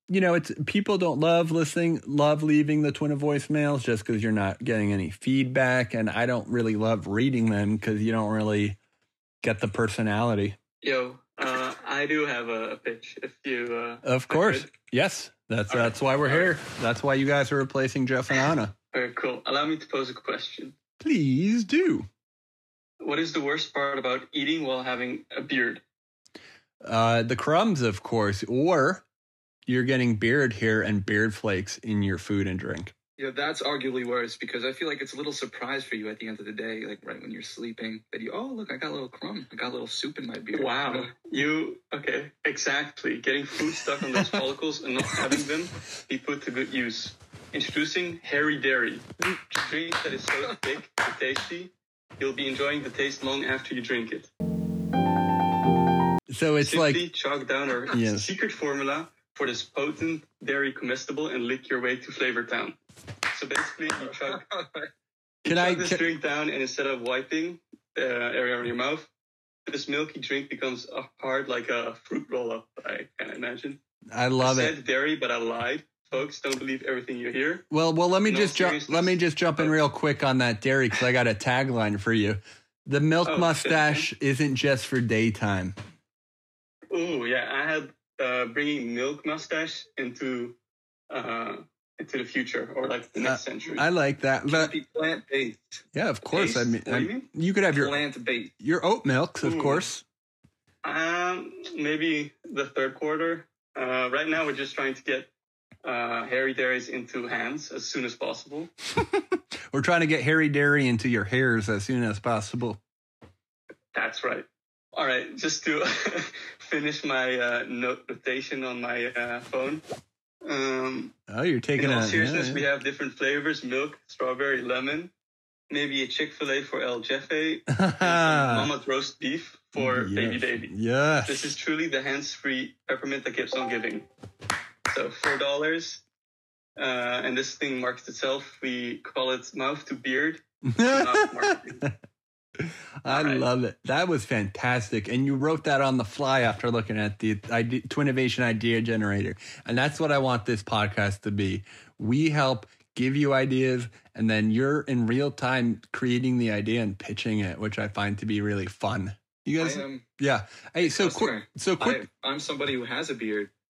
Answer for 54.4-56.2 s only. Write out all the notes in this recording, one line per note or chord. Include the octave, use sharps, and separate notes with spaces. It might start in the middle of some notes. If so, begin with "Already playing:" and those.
Already playing: F2 D#3 A3 D#4
G2 F3 C4 G5
A5
G5
A5
G5
A5
F2 C3 F3 A#3 G5
A5
G5
A#5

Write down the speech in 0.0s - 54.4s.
you know, it's people don't love listening, love leaving the twin of voicemails just because you're not getting any feedback. And I don't really love reading them because you don't really get the personality. Yo, I do have a pitch. If you, uh, Of course. Yes. That's All right. that's why we're here. That's why you guys are replacing Jeff and Anna. Very cool. Allow me to pose a question. Please do. What is the worst part about eating while having a beard? Uh, the crumbs, of course, or you're getting beard hair and beard flakes in your food and drink. Yeah, that's arguably worse because I feel like it's a little surprise for you at the end of the day, like right when you're sleeping, that you, oh, look, I got a little crumb. I got a little soup in my beard. Wow. You, okay, exactly. Getting food stuck on those follicles and not having them be put to good use. Introducing Harry Dairy, a drink that is so thick and tasty, you'll be enjoying the taste long after you drink it.